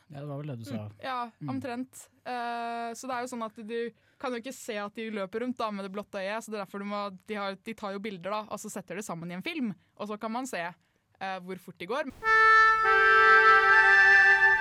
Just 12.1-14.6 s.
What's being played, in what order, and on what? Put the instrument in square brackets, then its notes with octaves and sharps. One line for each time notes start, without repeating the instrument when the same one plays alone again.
[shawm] A4
[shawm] G4 [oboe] A4
[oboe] A5